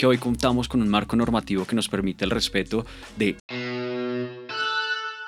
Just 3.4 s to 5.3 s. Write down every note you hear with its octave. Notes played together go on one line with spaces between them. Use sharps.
B2
A4 F#6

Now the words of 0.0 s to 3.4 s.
que hoy contamos con un marco normativo que nos permite el respeto de,